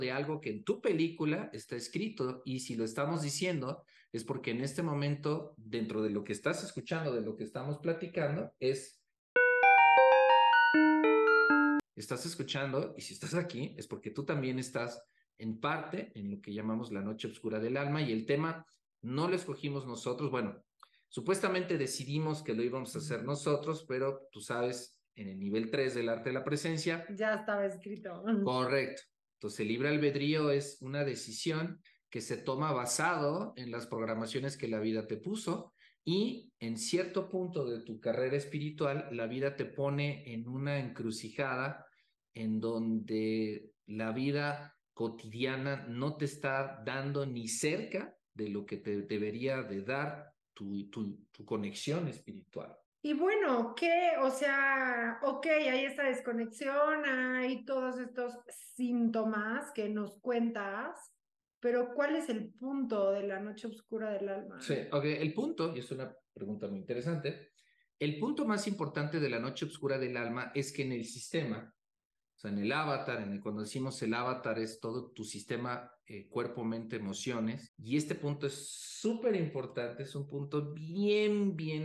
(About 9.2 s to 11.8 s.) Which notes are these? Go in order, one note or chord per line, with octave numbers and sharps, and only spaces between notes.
B4
G5
A#5
C5
G#5
A#5
F#6
D#4
A4
F6
D4